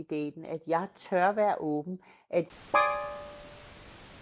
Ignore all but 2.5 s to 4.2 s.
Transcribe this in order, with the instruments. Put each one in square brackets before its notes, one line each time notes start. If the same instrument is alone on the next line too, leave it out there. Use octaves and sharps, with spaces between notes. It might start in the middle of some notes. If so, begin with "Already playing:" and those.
[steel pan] D5 G#5 C6 D6 D#6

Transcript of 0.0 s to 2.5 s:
daten, at jeg tør være åben, at